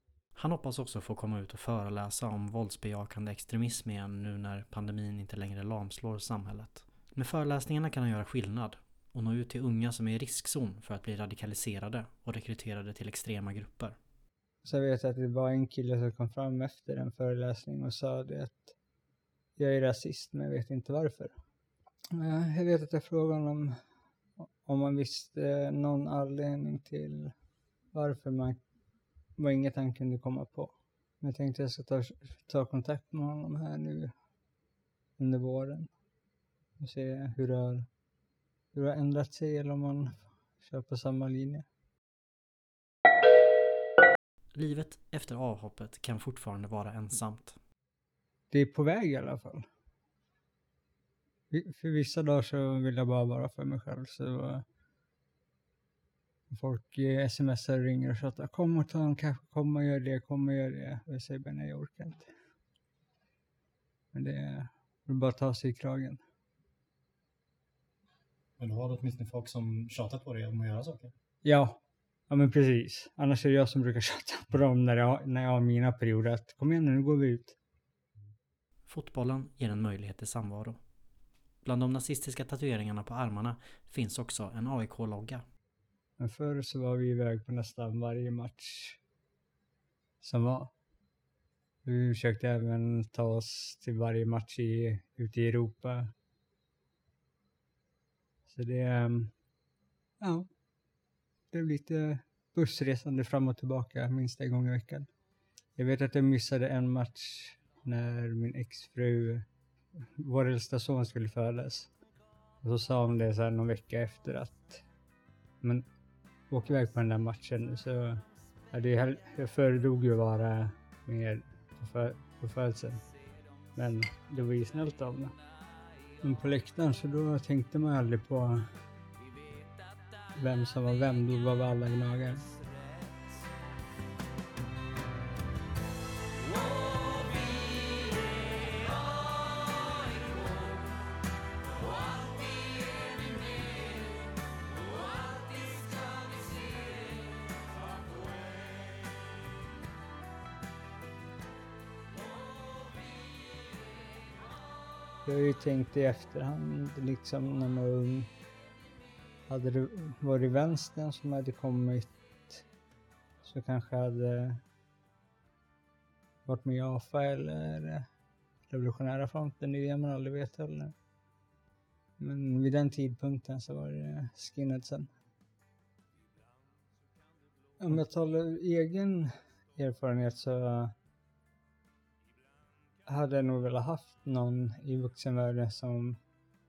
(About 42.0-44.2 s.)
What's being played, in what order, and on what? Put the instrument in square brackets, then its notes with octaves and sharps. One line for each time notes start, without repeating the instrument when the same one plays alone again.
[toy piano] F5
[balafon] A4 B4 D#5
[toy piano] C5 F5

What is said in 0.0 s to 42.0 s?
Han hoppas också få komma ut och föreläsa om våldsbejakande extremism igen nu när pandemin inte längre lamslår samhället. Med föreläsningarna kan han göra skillnad och nå ut till unga som är i riskzon för att bli radikaliserade och rekryterade till extrema grupper. Så jag vet att det var en kille som kom fram efter en föreläsning och sa det att jag är rasist men jag vet inte varför. Jag vet att jag frågade honom om man visste någon anledning till varför man var inget han kunde komma på. Men jag tänkte jag ska ta, ta kontakt med honom här nu under våren och se hur det har, hur det har ändrat sig eller om man kör på samma linje.